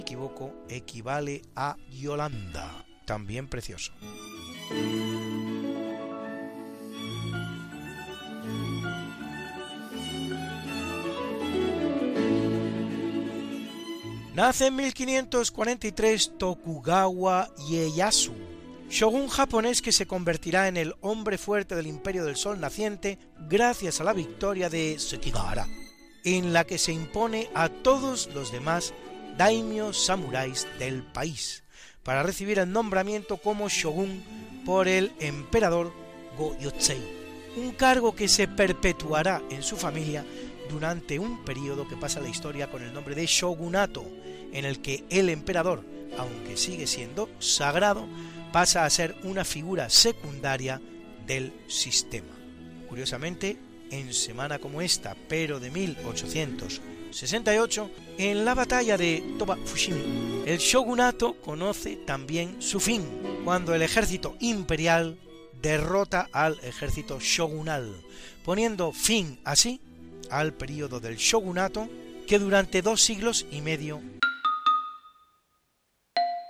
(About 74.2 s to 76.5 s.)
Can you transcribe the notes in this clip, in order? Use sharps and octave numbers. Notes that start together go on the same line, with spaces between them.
F6
D#6
D#6
F5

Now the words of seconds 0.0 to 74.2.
equivoco, equivale a Yolanda. También precioso. Nace en 1543 Tokugawa Ieyasu, shogun japonés que se convertirá en el hombre fuerte del Imperio del Sol naciente gracias a la victoria de Sekigahara en la que se impone a todos los demás daimios samuráis del país, para recibir el nombramiento como shogun por el emperador Go-Yotsei, un cargo que se perpetuará en su familia durante un periodo que pasa la historia con el nombre de shogunato, en el que el emperador, aunque sigue siendo sagrado, pasa a ser una figura secundaria del sistema. Curiosamente, en semana como esta, pero de 1868, en la batalla de Toba Fushimi, el shogunato conoce también su fin, cuando el ejército imperial derrota al ejército shogunal, poniendo fin así al periodo del shogunato que durante dos siglos y medio